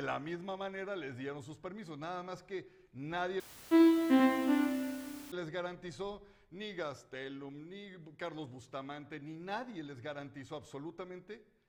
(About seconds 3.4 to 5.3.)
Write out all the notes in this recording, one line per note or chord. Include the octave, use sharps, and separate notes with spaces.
E4
C4
D4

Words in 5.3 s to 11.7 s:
les garantizó, ni Gastelum, ni Carlos Bustamante, ni nadie les garantizó absolutamente